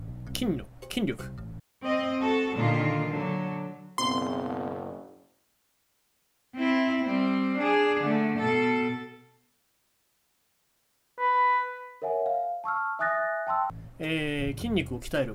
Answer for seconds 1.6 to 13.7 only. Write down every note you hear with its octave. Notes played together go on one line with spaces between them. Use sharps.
C4 D#5
F#4 A4
A#2 D3 D#3 F4
D3 F#3
F#1 B2 C4 C6
C4 E4
G3 C4
D4 G#4
D3 A3
B2 A4
B4
A#4 C#5 E5 F#5 G#5
F5
A5 C#6 E6 F6
E5 G#5 D#6 F#6 A6 A#6
G5 A5 C6 E6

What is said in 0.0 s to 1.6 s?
筋力、筋力。